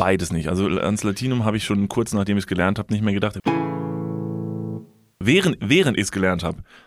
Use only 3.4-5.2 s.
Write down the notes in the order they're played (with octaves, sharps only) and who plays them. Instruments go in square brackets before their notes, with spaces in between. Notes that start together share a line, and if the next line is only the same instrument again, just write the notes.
[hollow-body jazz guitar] A2 C#3 E3 G#5